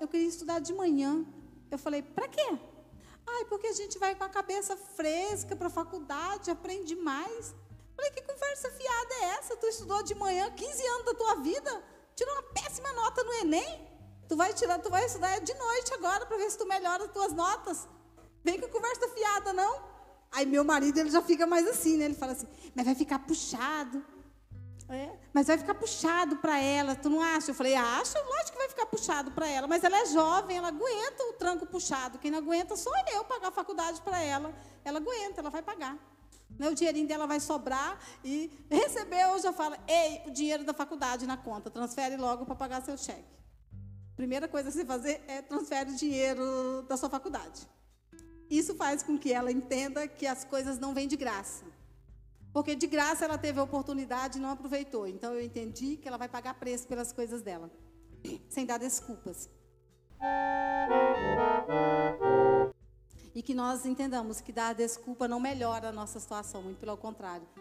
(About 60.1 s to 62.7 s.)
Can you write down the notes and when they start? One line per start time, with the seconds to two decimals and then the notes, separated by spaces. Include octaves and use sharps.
60.22 C#4 G5 A5
60.88 B3 C4 F#4 A#4 B4
61.13 D2 G2 A4 A5 A#5
61.36 A3 B3 A4 A#4 D#5
61.68 D#3 D4 B4 E5
62.20 A2 C3 G4 A#4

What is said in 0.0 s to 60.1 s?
Eu queria estudar de manhã. Eu falei, para quê? Ai, porque a gente vai com a cabeça fresca para faculdade, aprende mais. Falei, que conversa fiada é essa? Tu estudou de manhã 15 anos da tua vida, tirou uma péssima nota no Enem. Tu vai tirar, tu vai estudar de noite agora para ver se tu melhora as tuas notas. Vem com conversa fiada, não? Aí meu marido ele já fica mais assim, né? Ele fala assim, mas vai ficar puxado. É, mas vai ficar puxado para ela, tu não acha? Eu falei, acho, lógico que vai ficar puxado para ela, mas ela é jovem, ela aguenta o tranco puxado. Quem não aguenta sou eu pagar a faculdade para ela. Ela aguenta, ela vai pagar. Né, o dinheirinho dela vai sobrar e recebeu, já fala, ei, o dinheiro da faculdade na conta, transfere logo para pagar seu cheque. Primeira coisa a você fazer é transfere o dinheiro da sua faculdade. Isso faz com que ela entenda que as coisas não vêm de graça. Porque de graça ela teve a oportunidade e não aproveitou. Então eu entendi que ela vai pagar preço pelas coisas dela, sem dar desculpas.